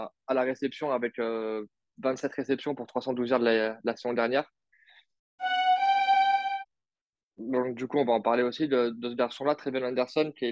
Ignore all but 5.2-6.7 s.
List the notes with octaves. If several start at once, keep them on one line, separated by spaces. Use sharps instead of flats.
F#5
G5